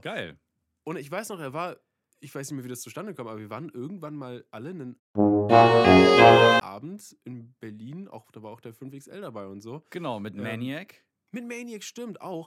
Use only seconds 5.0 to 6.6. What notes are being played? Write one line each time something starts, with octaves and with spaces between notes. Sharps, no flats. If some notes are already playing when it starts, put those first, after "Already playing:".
G#2
A#2 F#4
F#2 G#4
A#2 C5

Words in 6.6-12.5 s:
Abend in Berlin, auch da war auch der 5XL dabei und so. Genau, mit Maniac. Mit Maniac stimmt auch.